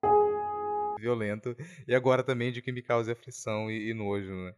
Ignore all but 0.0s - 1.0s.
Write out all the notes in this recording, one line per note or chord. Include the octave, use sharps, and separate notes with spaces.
G#4